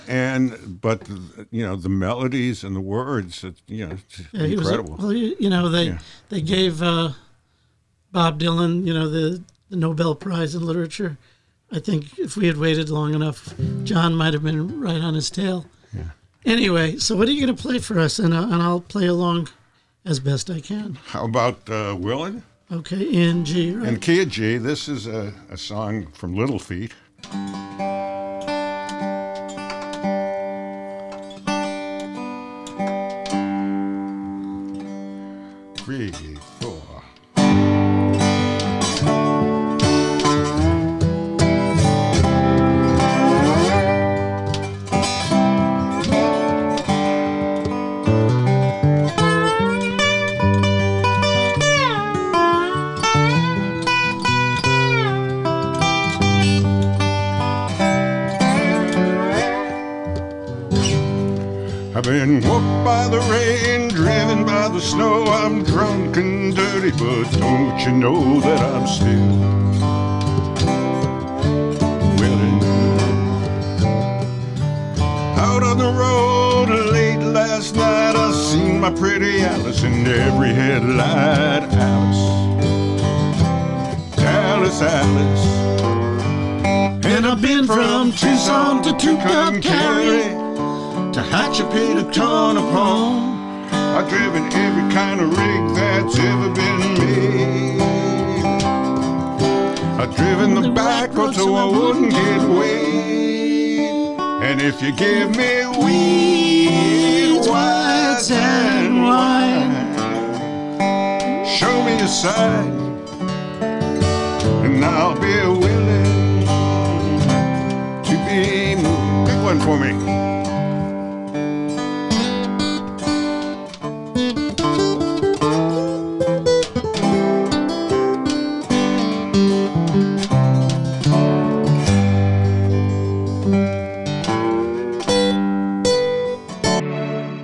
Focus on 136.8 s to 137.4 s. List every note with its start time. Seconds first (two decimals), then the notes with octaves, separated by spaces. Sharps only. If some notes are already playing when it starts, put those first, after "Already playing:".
Already playing: D3 F#3 A3
136.90 E5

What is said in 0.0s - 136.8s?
and but you know the melodies and the words, it, you know, it's Yeah, he was a- incredible. well, you, you know, they Yeah. they gave uh, Bob Dylan, you know, the, the Nobel Prize in Literature. I think if we had waited long enough, John might have been right on his tail. Yeah. Anyway, so what are you going to play for us? And, uh, and I'll play along as best I can. How about uh? Okay, in G, right? And key of G. This is a, a song from Little Feat. Three, drunk and dirty, but don't you know that I'm still willing? Out on the road late last night, I seen my pretty Alice in every headlight. Alice, Alice, Alice. And I've been from Tucson to Tucumcari Tehachapi to Tonopah. I've driven every kind of rig that's ever been made. I've driven the back road so I wouldn't get weighed. And if you give me weeds, whites, and wine, show me a sign, and I'll be willing to be moved. Pick one for me.